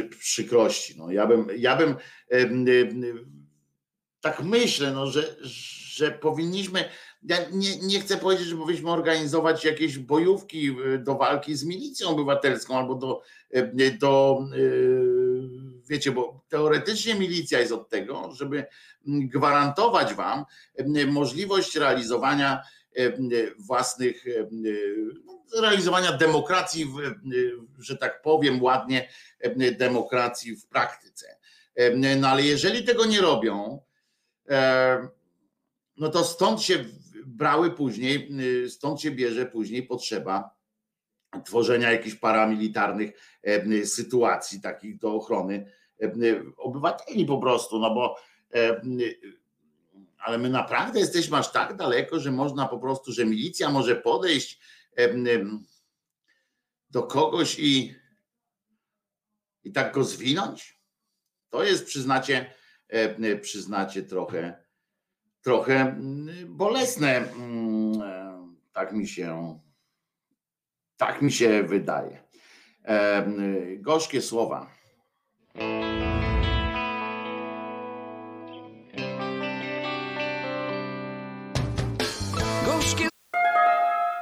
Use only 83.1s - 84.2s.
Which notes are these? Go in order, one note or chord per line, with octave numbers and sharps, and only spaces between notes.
F5
G#5
D#5
E6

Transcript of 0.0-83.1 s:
przykrości. No, ja bym, ja bym tak myślę, no, że, że powinniśmy, ja nie, nie chcę powiedzieć, że powinniśmy organizować jakieś bojówki e, do walki z milicją obywatelską albo do, e, do e, wiecie, bo teoretycznie milicja jest od tego, żeby gwarantować wam możliwość realizowania własnych, no, realizowania demokracji, że tak powiem ładnie, demokracji w praktyce. No ale jeżeli tego nie robią, no to stąd się brały później, stąd się bierze później potrzeba tworzenia jakichś paramilitarnych sytuacji takich do ochrony obywateli po prostu, no bo ale my naprawdę jesteśmy aż tak daleko, że można po prostu, że milicja może podejść do kogoś i, i tak go zwinąć? To jest, przyznacie, przyznacie trochę, trochę bolesne. Tak mi się, tak mi się wydaje. Gorzkie słowa. Gorzkie